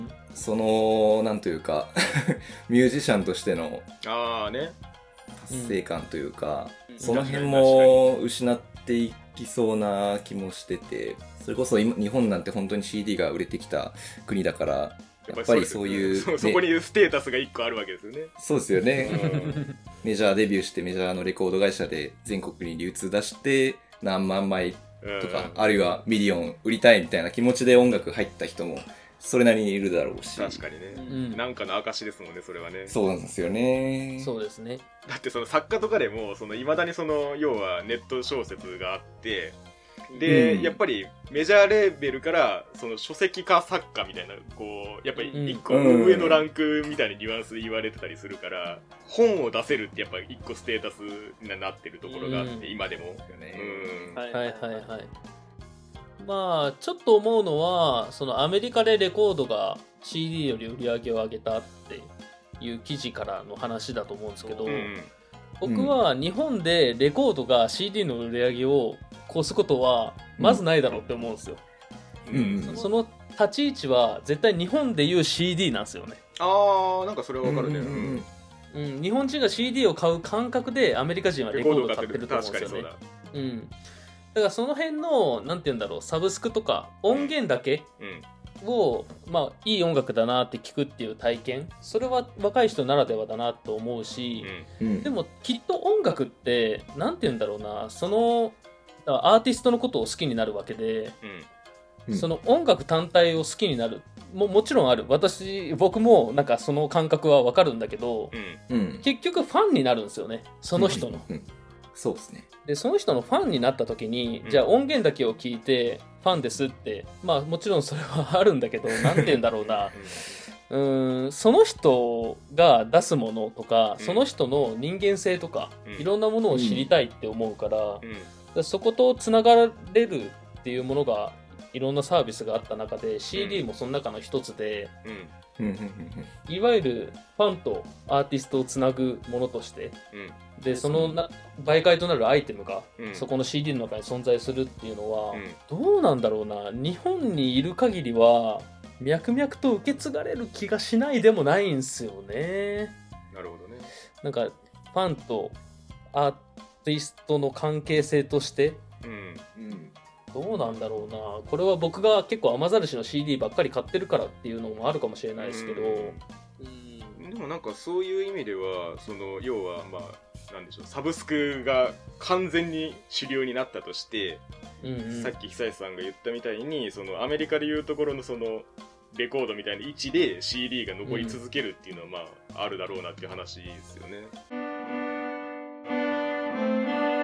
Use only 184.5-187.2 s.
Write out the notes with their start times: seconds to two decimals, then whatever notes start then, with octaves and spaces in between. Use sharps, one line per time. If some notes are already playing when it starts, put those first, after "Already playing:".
Already playing: B3 D4
184.86 B3 D4
185.86 B3 D4
186.53 A3 C4
186.86 B3 D4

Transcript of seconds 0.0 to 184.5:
うん。その、なんというか、ミュージシャンとしてのああね。達成感というか、うん。その辺も失っていきそうな気もしてて、それこそ今日本なんて本当に CD が売れてきた 国だから、やっぱりそういう、そそこにステータスが一個あるわけですよね。そうですよね。うん。メジャーデビューしてメジャーのレコード会社で全国に流通出して何万枚とか、あるいはミリオン売りたいみたいな気持ちで音楽入った人もそれなりにいるだろうし。確かにね、うん。なんかの証ですもんねそれはね。そうなんですよね。そうですね。だってその作家とかでもその未だにその要はネット小説があってで、うん。やっぱりメジャーレーベルからその書籍化作家みたいなこうやっぱり一個うん上のランクみたいなニュアンスで言われてたりするから、本を出せるってやっぱ一個ステータスになってるところがあって、うん。今でも、うん。はいはいはいはい。まあちょっと思うのはそのアメリカでレコードが CD より売り上げを上げたって いう記事からの話だと思うんですけど、うん 僕は日本でレコードが CD の売り上げを 越すことはまずないだろうって思うんですよ、うん。うんその立ち位置は絶対日本でいう CD なんですよね、ああなんかそれはわかるね、うんうんうんうん、日本人が CD を買う感覚でアメリカ人はレレココードを買っるると思うんですよね。にそうだ。うん、だからその辺のなんて言うんだろうサブスクとか音源だけうんを、まあ、いい音楽だなって聞くっていう体験。それは若い人ならではだなと思うし、うん。でもきっと音楽ってなんて言うんだろうな。そのアーティストのことを好きになるわけでうん。うんその音楽単体を好きになる。ももちろんある。私僕もなんかその感覚はわかるんだけどうん。うん。結局ファンになるんですよね。その人の。うん。そうですね。でその人のファンになった時に、うん。じゃあ音源だけを聞いてファンですって。まあもちろんそれはあるんだけど なんて言うんだろうな。うーんその人が出すものとか、うん。その人の人間性とか、うん。いろんなものを知りたいって思うから,、うん。うん。そことつながれるっていうものが いろんなサービスがあった中で CD もその中の一つで、うん。うんうんうんいわゆるファンとアーティストをつなぐものとしてうん。でそのな媒介となるアイテムが、うん。そこの CD の中に存在するっていうのは、うん。どうなんだろうな。日本にいる限りは脈々と受け継がれる気がしないでもないんですよね。なるほどね。なんかファンとアーティストの関係性としてうん。うん。どうなんだろうな。これは僕が結構雨ざらしの CD ばっかり買ってるからっていうのもあるかもしれないですけど、でもなんかそういう意味ではその要はまあなんでしょう。サブスクが完全に主流になったとして、うんうん。さっき久石さんが言ったみたいにそのアメリカでいうところのその レコードみたいな位置で CD が残り続けるっていうのはま ああるだろうなっていう話ですよね。